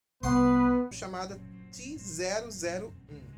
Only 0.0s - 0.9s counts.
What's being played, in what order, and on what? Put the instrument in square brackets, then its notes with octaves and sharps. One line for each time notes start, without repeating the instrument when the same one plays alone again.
[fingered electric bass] C2 [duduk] B3 [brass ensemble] B4 [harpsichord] F#5 C6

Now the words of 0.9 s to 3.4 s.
chamada T001,